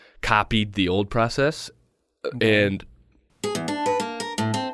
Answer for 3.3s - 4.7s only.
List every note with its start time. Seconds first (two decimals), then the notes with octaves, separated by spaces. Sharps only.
3.44 G#4
3.55 E2
3.68 D4
3.86 B4
4.00 A#3
4.20 A#4
4.38 A2
4.54 C4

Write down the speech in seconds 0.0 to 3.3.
copied the old process, and